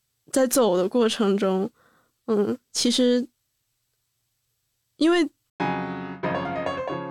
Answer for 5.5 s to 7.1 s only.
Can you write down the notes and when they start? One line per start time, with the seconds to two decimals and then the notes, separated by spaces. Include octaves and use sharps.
5.60 F2 C#3 F#3 G#5
6.23 G#1 F#2 C#3 F3 D#5
6.35 C#5
6.45 F5
6.56 D#5
6.66 C#5
6.77 C5
6.87 C#3 F3 C#5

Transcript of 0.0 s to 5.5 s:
在走的过程中，嗯，其实因为。